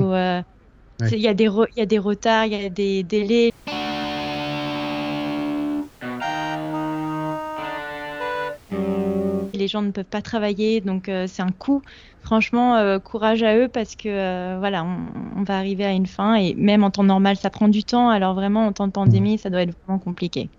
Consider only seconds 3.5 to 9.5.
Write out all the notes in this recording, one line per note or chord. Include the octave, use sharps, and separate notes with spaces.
D4 F#4
B2
D#3 F5 G5 A#5
D#4
D3 D4
B4
F#2 G3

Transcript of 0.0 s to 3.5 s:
où euh, Ouais. il y, a des re- il y a des retards, il y a des délais,